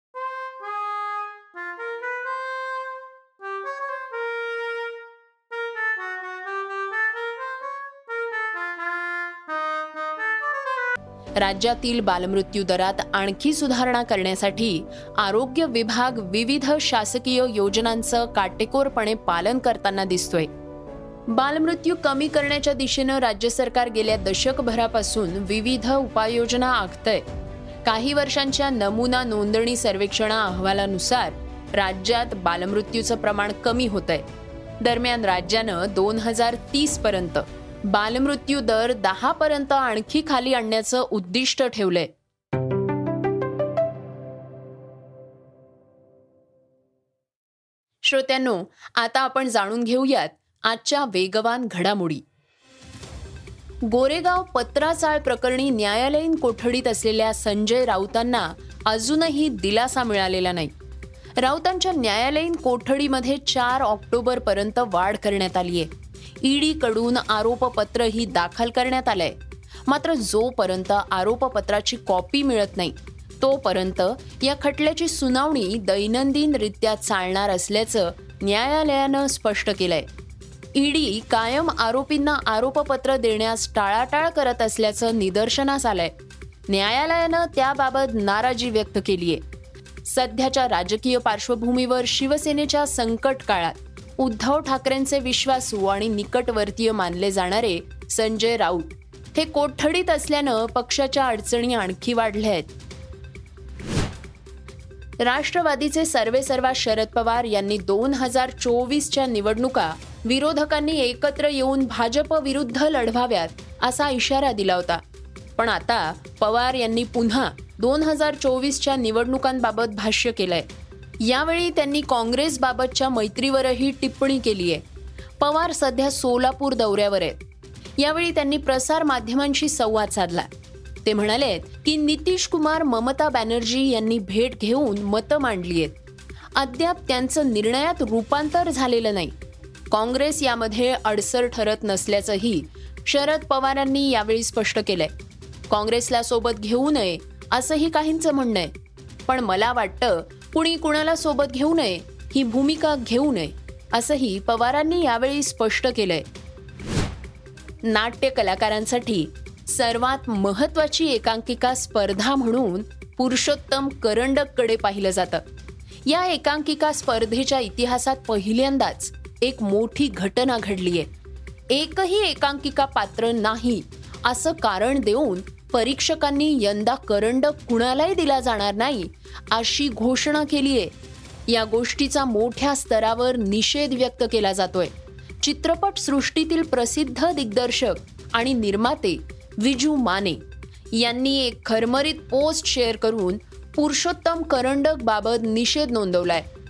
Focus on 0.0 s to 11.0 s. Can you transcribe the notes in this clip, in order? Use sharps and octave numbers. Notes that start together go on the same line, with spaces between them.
C5
G#4
F4
A#4
B4
C5
G4
C#5
C#5
C5
A#4
A#4
A4
F#4
F#4
G4
G4
A4
A#4
C5
C#5
A#4
A4
F4
F4
D#4
D#4
A4
D5
C#5
C5
B4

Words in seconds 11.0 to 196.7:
राज्यातील बालमृत्यू दरात आणखी सुधारणा करण्यासाठी आरोग्य विभाग विविध शासकीय योजनांचं काटेकोरपणे पालन करताना दिसतोय. बालमृत्यू कमी करण्याच्या दिशेनं राज्य सरकार गेल्या दशकभरापासून विविध उपाययोजना आखतंय. काही वर्षांच्या नमुना नोंदणी सर्वेक्षणा अहवालानुसार राज्यात बालमृत्यूचं प्रमाण कमी होत आहे दरम्यान राज्यानं दोन हजार तीस पर्यंत बालमृत्यू दर दहा पर्यंत आणखी खाली आणण्याचं उद्दिष्ट ठेवलंय. श्रोत्यांनो आता आपण जाणून घेऊयात आजच्या वेगवान घडामोडी. गोरेगाव पत्राचाळ प्रकरणी न्यायालयीन कोठडीत असलेल्या संजय राऊतांना अजूनही दिलासा मिळालेला नाही. राऊतांच्या न्यायालयीन कोठडीमध्ये चार ऑक्टोबर पर्यंत वाढ करण्यात आली आहे ईडीकडून आरोपपत्रही दाखल करण्यात आलंय. मात्र जोपर्यंत आरोपपत्राची कॉपी मिळत नाही तोपर्यंत या खटल्याची सुनावणी दैनंदिनरित्या चालणार असल्याचं न्यायालयानं स्पष्ट केलंय. ईडी कायम आरोपींना आरोपपत्र देण्यास टाळाटाळ करत असल्याचं निदर्शनास आलंय. न्यायालयानं त्याबाबत नाराजी व्यक्त केलीय. सध्याच्या राजकीय पार्श्वभूमीवर शिवसेनेच्या संकट काळात उद्धव ठाकरेंचे विश्वासू आणि निकटवर्तीय मानले जाणारे संजय राऊत. हे कोठडीत असल्यानं पक्षाच्या अडचणी आणखी वाढल्या आहेत. राष्ट्रवादीचे सर्वेसर्वा शरद पवार यांनी दोन हजार चोवीसच्या निवडणुका विरोधकांनी एकत्र येऊन भाजप विरुद्ध लढवाव्यात असा इशारा दिला होता. पण आता पवार यांनी पुन्हा दोन हजार चोवीसच्या निवडणुकांबाबत भाष्य केलंय. यावेळी त्यांनी काँग्रेसबाबतच्या मैत्रीवरही टिप्पणी केली आहे. पवार सध्या सोलापूर दौऱ्यावर आहेत. यावेळी त्यांनी प्रसार माध्यमांशी संवाद साधला. ते म्हणाले की नितीश कुमार ममता बॅनर्जी यांनी भेट घेऊन मतं मांडली आहेत. अद्याप त्यांचं निर्णयात रूपांतर झालेलं नाही. काँग्रेस यामध्ये अडसर ठरत नसल्याचंही शरद पवारांनी यावेळी स्पष्ट केलंय. काँग्रेसला सोबत घेऊ नये असंही काहींचं म्हणणं आहे. पण मला वाटतं कुणी कुणाला सोबत घेऊ नये ही भूमिका घेऊ नये असंही पवारांनी यावेळी स्पष्ट केलंय. नाट्य कलाकारांसाठी सर्वात महत्वाची एकांकिका स्पर्धा म्हणून पुरुषोत्तम करंडककडे पाहिलं जातं. या एकांकिका स्पर्धेच्या इतिहासात पहिल्यांदाच एक मोठी घटना घडलीय. एकही एकांकिका पात्र नाही असं कारण देऊन परीक्षकांनी यंदा करंडक कुणालाही दिला जाणार नाही अशी घोषणा केली आहे या गोष्टीचा मोठ्या स्तरावर निषेध व्यक्त केला जातोय. चित्रपट सृष्टीतील प्रसिद्ध दिग्दर्शक आणि निर्माते विजू माने यांनी एक खरमरीत पोस्ट शेअर करून पुरुषोत्तम करंडक बाबत निषेध नोंदवलाय.